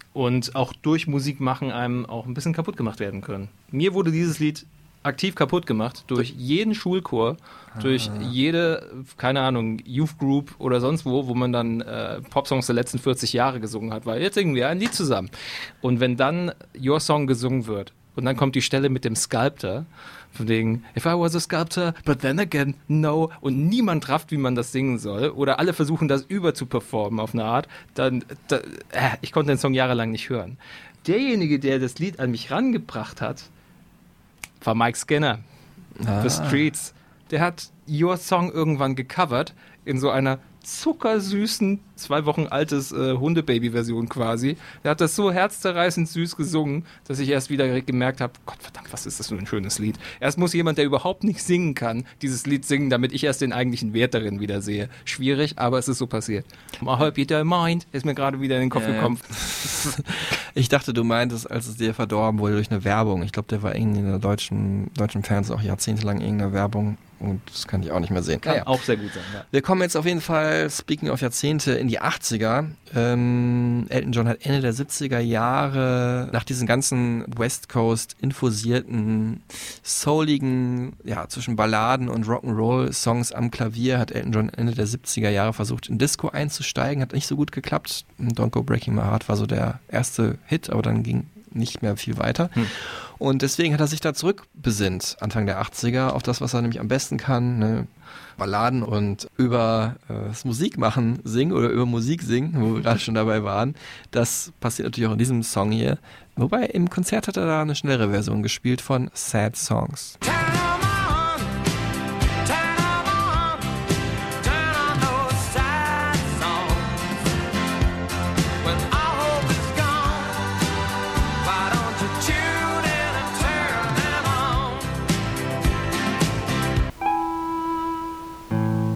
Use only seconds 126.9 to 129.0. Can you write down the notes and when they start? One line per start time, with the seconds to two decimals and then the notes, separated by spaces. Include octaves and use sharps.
127.01 E4 G5 G#5
128.51 A2 E3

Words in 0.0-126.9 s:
und auch durch Musik machen einem auch ein bisschen kaputt gemacht werden können. Mir wurde dieses Lied aktiv kaputt gemacht durch jeden Schulchor, durch jede, keine Ahnung, Youth Group oder sonst wo, wo man dann äh, Popsongs der letzten 40 Jahre gesungen hat, weil jetzt singen wir ein Lied zusammen. Und wenn dann Your Song gesungen wird und dann kommt die Stelle mit dem Sculptor, von wegen, if I was a sculptor, but then again, no, und niemand rafft, wie man das singen soll, oder alle versuchen das überzuperformen auf eine Art, dann, da, äh, ich konnte den Song jahrelang nicht hören. Derjenige, der das Lied an mich rangebracht hat, war Mike Skinner, The Streets. Der hat Your Song irgendwann gecovert in so einer zuckersüßen, zwei Wochen altes äh, Hundebaby-Version quasi. Der hat das so herzzerreißend süß gesungen, dass ich erst wieder gemerkt habe, Gott verdammt, was ist das für ein schönes Lied. Erst muss jemand, der überhaupt nicht singen kann, dieses Lied singen, damit ich erst den eigentlichen Wert darin wieder sehe. Schwierig, aber es ist so passiert. I hope you don't mind, ist mir gerade wieder in den Kopf Ja, ja. gekommen. Ich dachte, du meintest, als es dir verdorben wurde durch eine Werbung. Ich glaube, der war irgendwie in der deutschen, deutschen Fernsehen auch jahrzehntelang irgendeine Werbung und das kann ich auch nicht mehr sehen. Kann Naja. auch sehr gut sein, ja. Wir kommen jetzt auf jeden Fall, speaking of Jahrzehnte, in die 80er. Ähm, Elton John hat Ende der 70er Jahre nach diesen ganzen West Coast infusierten, souligen, ja, zwischen Balladen und Rock'n'Roll-Songs am Klavier, hat Elton John Ende der 70er Jahre versucht, in Disco einzusteigen, hat nicht so gut geklappt. Don't Go Breaking My Heart war so der erste Hit, aber dann ging nicht mehr viel weiter. Und deswegen hat er sich da zurückbesinnt, Anfang der 80er, auf das, was er nämlich am besten kann. Ne? Balladen und über äh, das Musikmachen singen oder über Musik singen, wo wir gerade schon dabei waren. Das passiert natürlich auch in diesem Song hier. Wobei im Konzert hat er da eine schnellere Version gespielt von Sad Songs. Es